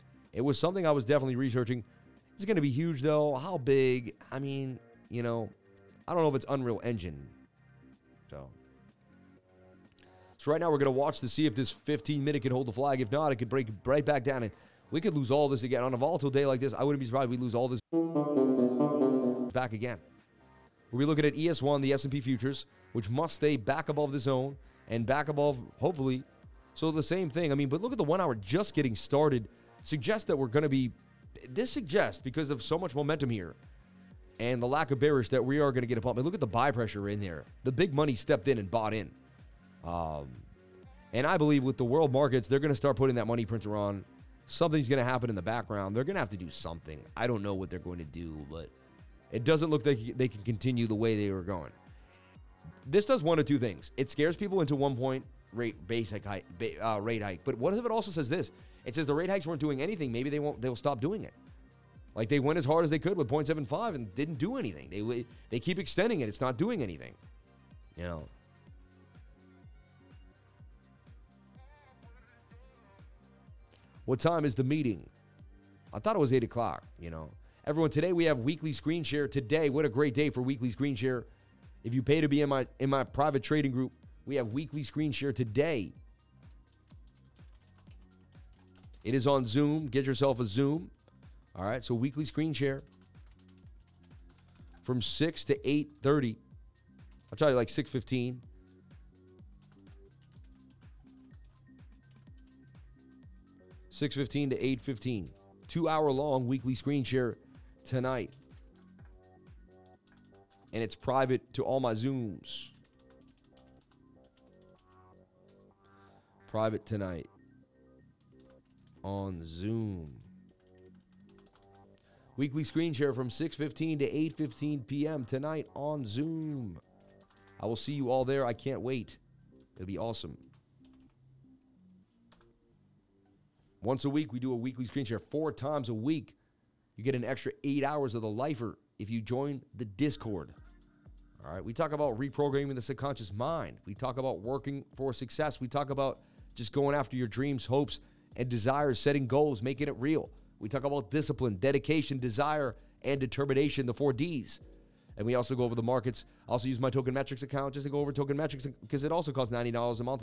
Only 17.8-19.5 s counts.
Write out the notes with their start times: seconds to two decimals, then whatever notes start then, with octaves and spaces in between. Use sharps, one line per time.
17.93 E3
18.15 D3
18.36 C3
18.58 B2
18.79 D3
19.01 C3
19.22 B2